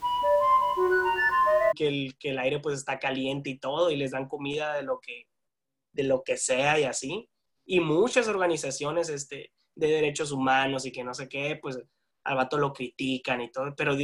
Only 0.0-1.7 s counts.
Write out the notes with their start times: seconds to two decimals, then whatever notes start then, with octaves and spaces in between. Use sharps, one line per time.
0.03 B5
0.23 D5
0.40 C6
0.60 B5
0.76 F#4
0.91 F#6
1.04 A#5
1.17 A6
1.31 C6
1.46 D#5
1.60 E5